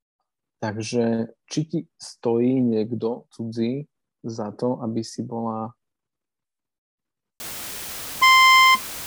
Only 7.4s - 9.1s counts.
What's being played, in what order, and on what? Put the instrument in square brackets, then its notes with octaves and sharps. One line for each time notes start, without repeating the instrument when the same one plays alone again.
[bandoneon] C6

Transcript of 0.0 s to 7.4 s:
Takže či ti stojí niekto cudzí za to, aby si bola